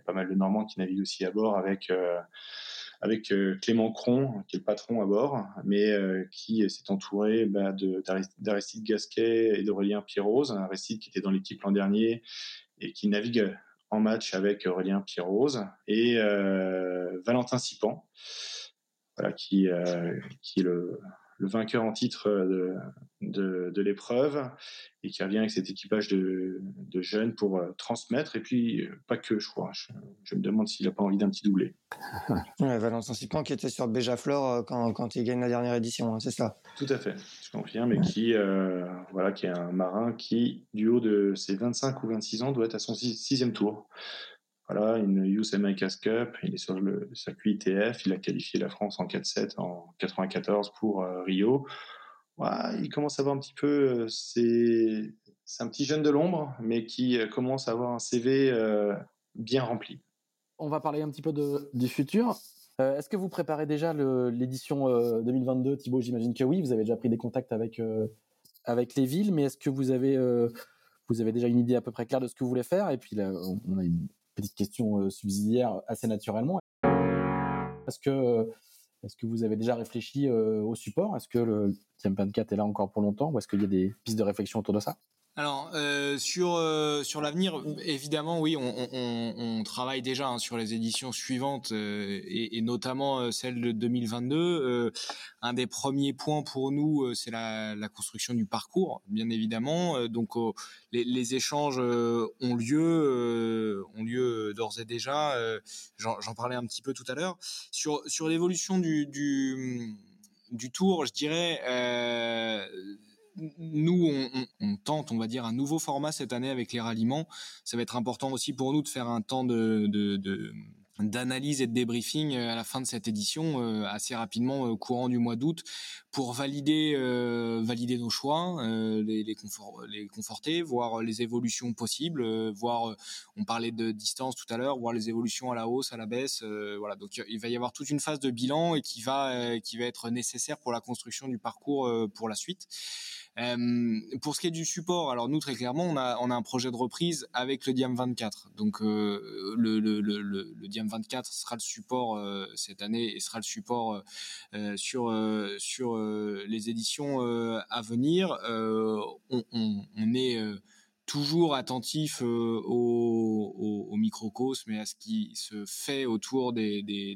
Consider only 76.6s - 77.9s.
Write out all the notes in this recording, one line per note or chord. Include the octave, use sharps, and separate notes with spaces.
D2 C#3 F#3 A#3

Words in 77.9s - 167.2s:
Est-ce que est-ce que vous avez déjà réfléchi au support? Est-ce que le TM24 est là encore pour longtemps? Ou est-ce qu'il y a des pistes de réflexion autour de ça? Alors euh, sur euh, sur l'avenir, évidemment, oui, on, on, on travaille déjà hein, sur les éditions suivantes euh, et, et, notamment euh, celle de 2022. Euh, un des premiers points pour nous, c'est la, la, construction du parcours, bien évidemment. donc les, les, échanges ont lieu, ont lieu d'ores et déjà. J'en parlais un petit peu tout à l'heure sur sur l'évolution du, du du tour, je dirais nous, on, on, tente, on va dire, un nouveau format cette année avec les ralliements. Ça va être important aussi pour nous de faire un temps de, de, de d'analyse et de débriefing euh, à la fin de cette édition euh, assez rapidement euh, courant du mois d'août pour valider valider nos choix les les, confort, les conforter voir les évolutions possibles voir on parlait de distance tout à l'heure voir les évolutions à la hausse à la baisse voilà. Donc il va y avoir toute une phase de bilan et qui va qui va être nécessaire pour la construction du parcours pour la suite. Pour ce qui est du support alors nous très clairement on a on a un projet de reprise avec le Diam 24 donc le le, le, le Diam 24 sera le support euh, cette année et sera le support euh, euh, sur sur les éditions à venir. On, on, on, est toujours attentif au, au, au, microcosme et à ce qui se fait autour des, des,